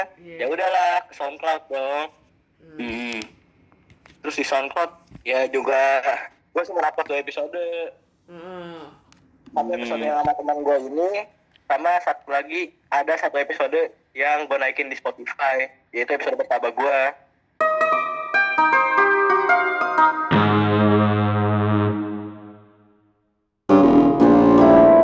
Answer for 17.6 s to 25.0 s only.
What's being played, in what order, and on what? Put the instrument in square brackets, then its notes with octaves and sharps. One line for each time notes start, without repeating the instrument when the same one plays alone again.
[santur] D#5
D#5
D6
G5
D#4
C5
G4
F#4
F5
D#6
D#4
[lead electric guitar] D2 G#2
[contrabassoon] G2 [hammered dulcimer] C#3 C6
[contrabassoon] E1
[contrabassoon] A#1 [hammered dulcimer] A#2 B3 C5
[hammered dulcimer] G3 A3 E4